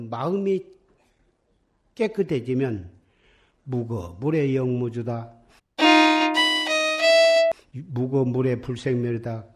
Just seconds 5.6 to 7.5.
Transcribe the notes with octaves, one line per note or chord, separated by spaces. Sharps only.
D#4 F4
B5
D#5
E5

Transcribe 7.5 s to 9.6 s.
무거 물의 불생멸이다